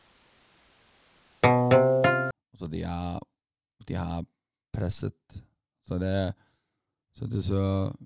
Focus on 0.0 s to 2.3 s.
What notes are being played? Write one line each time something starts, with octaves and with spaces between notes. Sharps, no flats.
B2
C3
F4